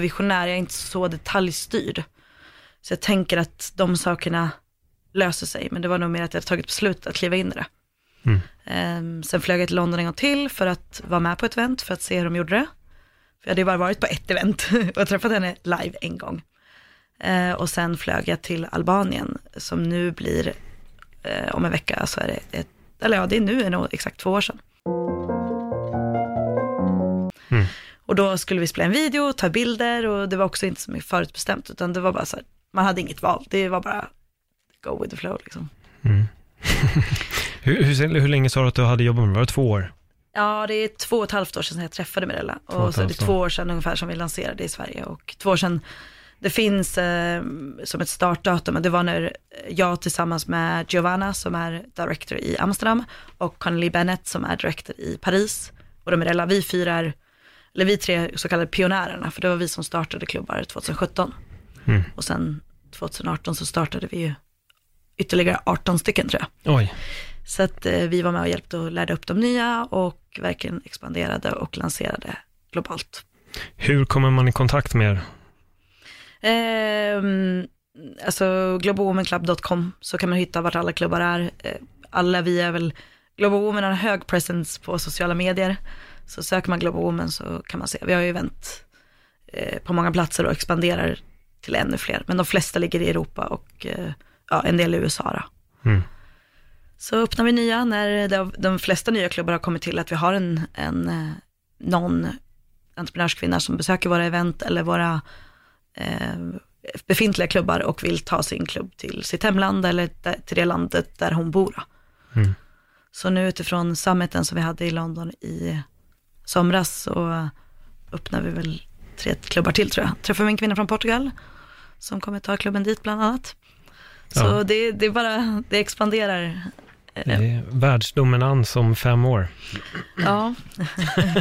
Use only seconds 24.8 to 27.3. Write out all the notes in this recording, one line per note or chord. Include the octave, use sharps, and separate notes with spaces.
F3 B4
F2 C5
A#3 C5
A#3
A#2 C5
A#2 F#5
A#3 F5
F5
A#2 E5
B4
B3 C5
F#2
F#3 C#5